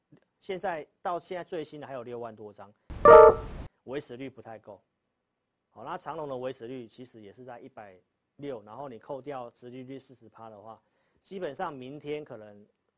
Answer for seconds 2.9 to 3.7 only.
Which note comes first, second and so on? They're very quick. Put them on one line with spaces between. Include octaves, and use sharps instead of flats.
D5 A#4 D#5 A4